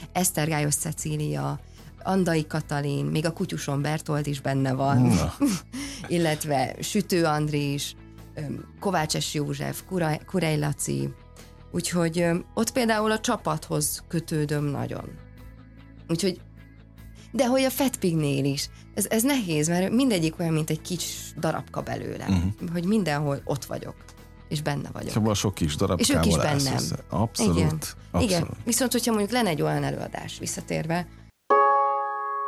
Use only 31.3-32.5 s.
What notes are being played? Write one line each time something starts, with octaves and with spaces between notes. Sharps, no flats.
G#4 C#5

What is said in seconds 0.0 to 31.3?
Eszter Gályos Cecília, Andai Katalin, még a kutyuson Bertold is benne van, illetve Sütő Andrés, Kovács József, Kurej Laci, úgyhogy ott például a csapathoz kötődöm nagyon. Úgyhogy de hogy a Fetpignél is, ez, ez nehéz, mert mindegyik olyan, mint egy kis darabka belőlem, uh-huh. hogy mindenhol ott vagyok és benne vagyok. Szóval a sok kis darab. És ők is bennem. Abszolút, Igen. abszolút. Igen. Viszont, hogyha mondjuk lenne egy olyan előadás visszatérve,